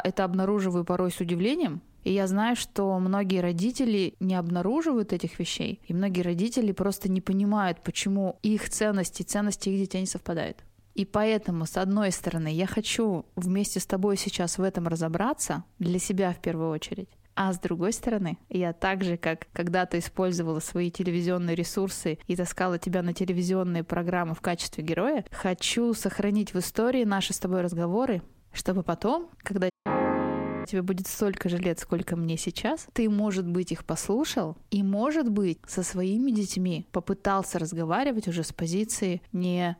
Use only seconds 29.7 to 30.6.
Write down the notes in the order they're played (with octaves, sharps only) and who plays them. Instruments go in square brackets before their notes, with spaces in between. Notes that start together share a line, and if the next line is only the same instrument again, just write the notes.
[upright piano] F2 D#3 A#3 [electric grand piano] G#3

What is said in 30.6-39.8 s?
тебе будет столько же лет, сколько мне сейчас, ты, может быть, их послушал и, может быть, со своими детьми попытался разговаривать уже с позиции не